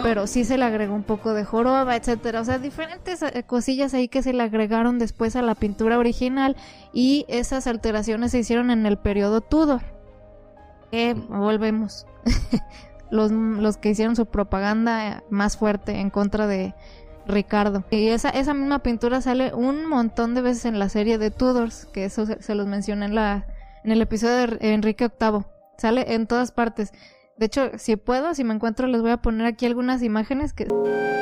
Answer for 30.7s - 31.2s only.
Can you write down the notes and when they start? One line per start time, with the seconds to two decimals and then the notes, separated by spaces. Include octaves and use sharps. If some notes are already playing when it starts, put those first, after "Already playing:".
Already playing: C#3 F3 A#3
30.90 G5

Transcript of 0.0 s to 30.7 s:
pero sí se le agregó un poco de joroba, etcétera. O sea, diferentes eh, cosillas ahí que se le agregaron después a la pintura original y esas alteraciones se hicieron en el periodo Tudor. Que volvemos. los, los que hicieron su propaganda más fuerte en contra de Ricardo. Y esa, esa misma pintura sale un montón de veces en la serie de Tudors, que eso se, se los mencioné en la en el episodio de Enrique VIII. Sale en todas partes. De hecho, si puedo, si me encuentro, les voy a poner aquí algunas imágenes que